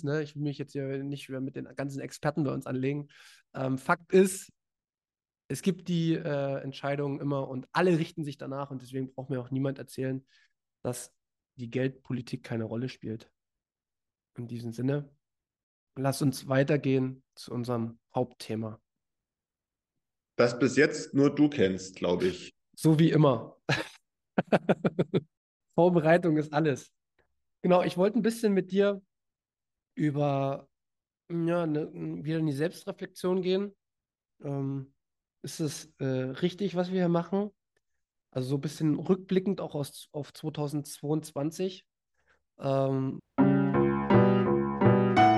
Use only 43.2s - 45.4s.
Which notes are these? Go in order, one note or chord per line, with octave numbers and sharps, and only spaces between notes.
C#3 G3
C#2
B2 G3
C#2
B2 G3
A2 F#5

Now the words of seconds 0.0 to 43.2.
Ne? Ich will mich jetzt hier nicht mehr mit den ganzen Experten bei uns anlegen. Ähm, Fakt ist, es gibt die äh, Entscheidungen immer und alle richten sich danach und deswegen braucht mir auch niemand erzählen, dass die Geldpolitik keine Rolle spielt. In diesem Sinne, lass uns weitergehen zu unserem Hauptthema. Das bis jetzt nur du kennst, glaube ich. So wie immer. Vorbereitung ist alles. Genau, ich wollte ein bisschen mit dir über ja, ne, wieder in die Selbstreflexion gehen. Ähm, ist es äh, richtig, was wir hier machen? Also so ein bisschen rückblickend auch aus, auf 2022. Ähm,